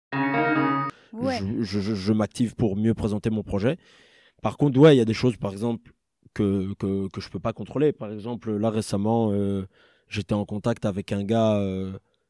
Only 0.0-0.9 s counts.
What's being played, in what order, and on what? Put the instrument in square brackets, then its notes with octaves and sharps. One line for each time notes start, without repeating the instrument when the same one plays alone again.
[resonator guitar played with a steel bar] C#3 [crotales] A#6
[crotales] C#7
[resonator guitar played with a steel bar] A#3 D#4 [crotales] C#7
[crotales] A#6
[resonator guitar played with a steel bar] C#3 [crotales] D#6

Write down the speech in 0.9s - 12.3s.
Ouais. je, je, je- je m'active pour mieux présenter mon projet. Par contre, ouais, il y a des choses, par exemple, que, que, que je peux pas contrôler. Par exemple, là récemment, euh, j'étais en contact avec un gars euh,